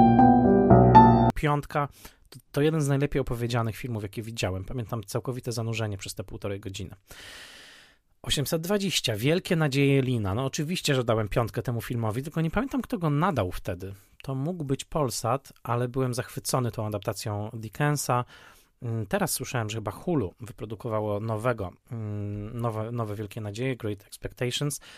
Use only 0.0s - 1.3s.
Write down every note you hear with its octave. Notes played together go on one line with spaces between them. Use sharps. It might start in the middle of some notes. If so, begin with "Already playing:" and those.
Already playing: B1 A#2 G5
B3 G5
G3
B1
A#2 A5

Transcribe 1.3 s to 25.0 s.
Piątka. To, to jeden z najlepiej opowiedzianych filmów, jakie widziałem. Pamiętam całkowite zanurzenie przez te półtorej godziny. 820. Wielkie nadzieje Lina. No oczywiście, że dałem piątkę temu filmowi, tylko nie pamiętam, kto go nadał wtedy. To mógł być Polsat, ale byłem zachwycony tą adaptacją Dickensa. Mm, teraz słyszałem, że chyba Hulu wyprodukowało nowego, mm, nowe, nowe Wielkie Nadzieje, Great Expectations,